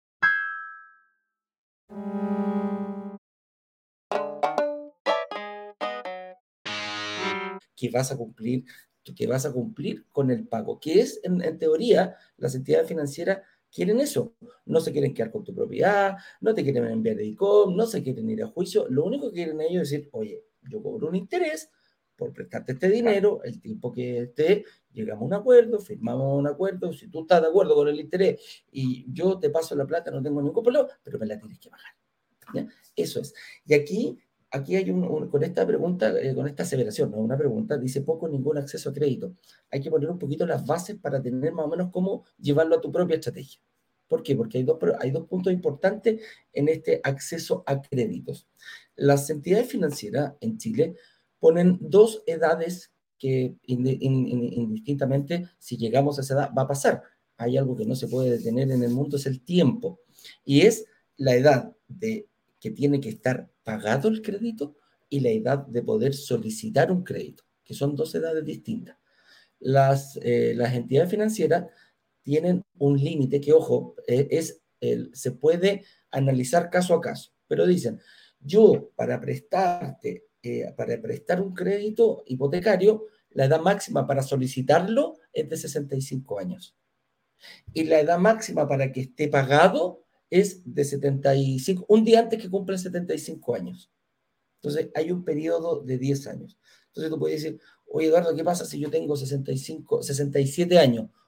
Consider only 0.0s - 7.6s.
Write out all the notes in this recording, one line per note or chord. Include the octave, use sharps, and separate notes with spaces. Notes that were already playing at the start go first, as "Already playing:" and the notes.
E6 G6 G#6 C7
G3 G#3
D3 G3 G#3
D#3 D4 F#5
D4
B4 C#5 D5 E5 A5
G#3 G#4
G#3 B3 B4 D#5
F#3
G#2 G#3
F#3 G3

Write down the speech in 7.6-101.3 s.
que vas a cumplir, que vas a cumplir con el pago, que es, en, teoría, las entidades financieras quieren eso. No se quieren quedar con tu propiedad, no te quieren enviar de ICOM, no se quieren ir a juicio. Lo único que quieren ellos es decir, oye, yo cobro un interés por prestarte este dinero, el tiempo que esté, llegamos a un acuerdo, firmamos un acuerdo, si tú estás de acuerdo con el interés y yo te paso la plata, no tengo ningún problema, pero me la tienes que pagar. Eso es. Y aquí, aquí hay un, con esta pregunta, eh, con esta aseveración, no una pregunta, dice poco ningún acceso a crédito. Hay que poner un poquito las bases para tener más o menos cómo llevarlo a tu propia estrategia. ¿Por qué? Porque hay dos, hay dos puntos importantes en este acceso a créditos. Las entidades financieras en Chile ponen dos edades que indistintamente, si llegamos a esa edad, va a pasar. Hay algo que no se puede detener en el mundo, es el tiempo. Y es la edad de que tiene que estar pagado el crédito y la edad de poder solicitar un crédito, que son dos edades distintas. Las, eh, las entidades financieras tienen un límite que, ojo, eh, es se puede analizar caso a caso, pero dicen, yo para prestarte, eh, para prestar un crédito hipotecario, la edad máxima para solicitarlo es de 65 años. Y la edad máxima para que esté pagado es de 75, un día antes que cumplen 75 años. Entonces, hay un periodo de 10 años. Entonces, tú puedes decir, oye, Eduardo, ¿qué pasa si yo tengo 65, 67 años?